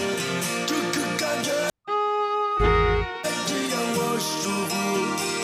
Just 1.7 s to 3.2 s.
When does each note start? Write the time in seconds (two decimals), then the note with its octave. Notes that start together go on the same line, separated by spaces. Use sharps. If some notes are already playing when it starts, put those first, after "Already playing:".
1.87 G#4 D#6
2.59 G#1 E2 F#4 G#4 A#4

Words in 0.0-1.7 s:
这个感觉